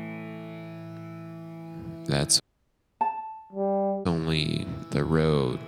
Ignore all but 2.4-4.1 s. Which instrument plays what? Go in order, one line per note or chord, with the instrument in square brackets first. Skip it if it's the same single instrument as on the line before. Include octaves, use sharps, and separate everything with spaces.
[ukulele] A5
[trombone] G3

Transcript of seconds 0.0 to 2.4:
that's